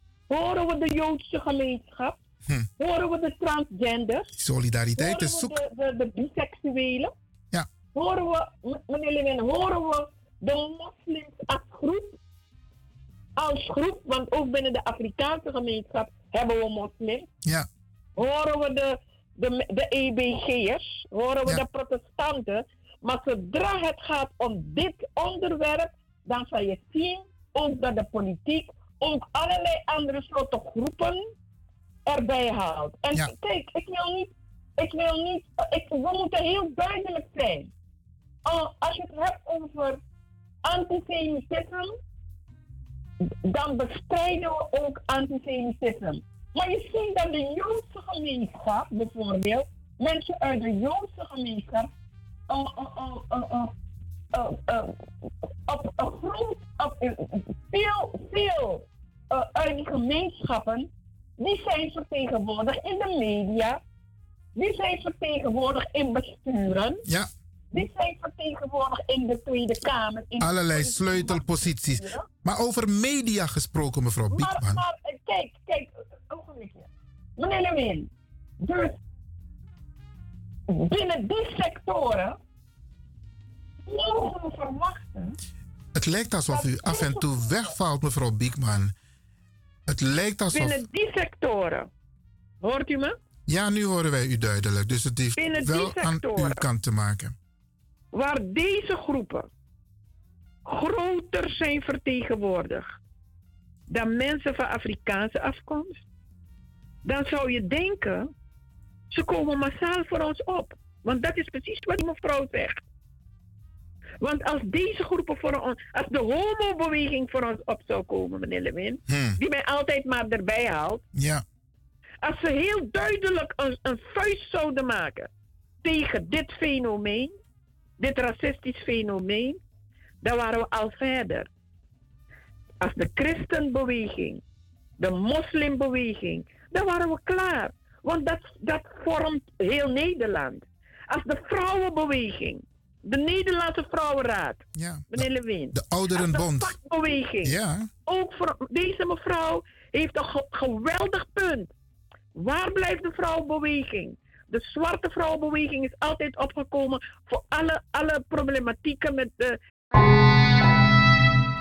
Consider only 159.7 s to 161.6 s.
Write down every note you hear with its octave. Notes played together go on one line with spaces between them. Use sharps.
E1 C3 G#3 B3 G#4 A5 C6
E5 G5 B5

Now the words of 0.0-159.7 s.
Horen we de Joodse gemeenschap? Hm. Horen we de transgender? Solidariteit horen is we zoek. de, de, de biseksuelen? Ja. Horen we, meneer Lewin, horen we de moslims als groep? Als groep, want ook binnen de Afrikaanse gemeenschap hebben we moslims. Ja. Horen we de, de, de EBG'ers? Horen we de protestanten? Maar zodra het gaat om dit onderwerp, dan zal je zien ook dat de politiek ook allerlei andere soorten groepen erbij haalt. En Ja. kijk, ik wil niet, ik wil niet, ik, we moeten heel duidelijk zijn. Als je het hebt over antisemitisme, dan bestrijden we ook antisemitisme. Maar je ziet dat de Joodse gemeenschap, bijvoorbeeld, mensen uit de Joodse gemeenschap, op groot, op, uh, veel, veel uh, uit die gemeenschappen, die zijn vertegenwoordigd in de media, die zijn vertegenwoordigd in besturen, Ja. Die zijn vertegenwoordigd in de Tweede Kamer. In Allerlei sleutelposities. Maar over media gesproken, mevrouw Biekman. maar eh, kijk, kijk, een ogenblikje. Meneer Lewin, dus binnen die sectoren mogen we verwachten Het lijkt alsof u af en toe wegvalt, mevrouw Biekman. Het lijkt alsof... binnen die sectoren. Hoort u me? Ja, nu horen wij u duidelijk. Dus het heeft Binnen die wel aan uw kant te maken. Waar deze groepen groter zijn vertegenwoordigd dan mensen van Afrikaanse afkomst, dan zou je denken, ze komen massaal voor ons op. Want dat is precies wat die mevrouw zegt. Want als deze groepen voor ons, als de homobeweging voor ons op zou komen, meneer Lewin, die mij altijd maar erbij haalt, Ja. als ze heel duidelijk een, een vuist zouden maken tegen dit fenomeen, dit racistisch fenomeen, dan waren we al verder. Als de christenbeweging, de moslimbeweging, dan waren we klaar. Want dat, dat vormt heel Nederland. Als de vrouwenbeweging, de Nederlandse Vrouwenraad, ja, meneer Lewin. De Ouderenbond. Als de vakbeweging. Ja. Ook voor deze mevrouw heeft een ge- geweldig punt. Waar blijft de vrouwenbeweging? De zwarte vrouwenbeweging is altijd opgekomen voor alle, alle problematieken met, eh,